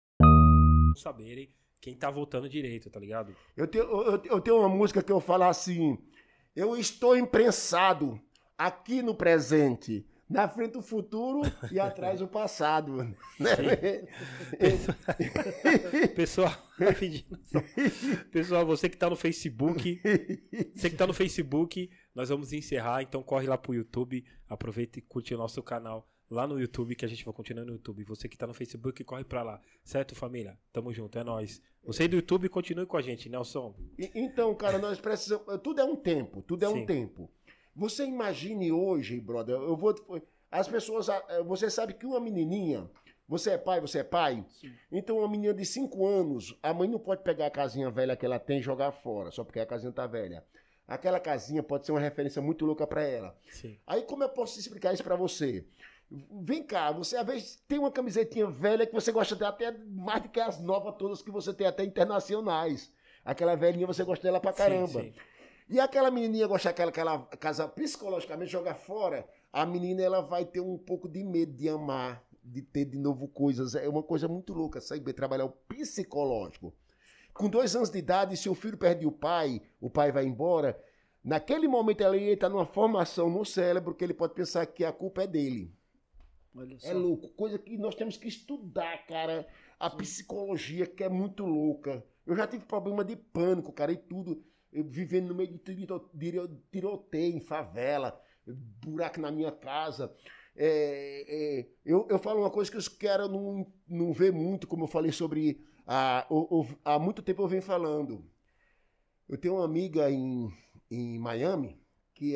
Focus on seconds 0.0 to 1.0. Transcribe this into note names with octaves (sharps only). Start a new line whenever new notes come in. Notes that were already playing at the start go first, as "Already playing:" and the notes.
D#2 D#6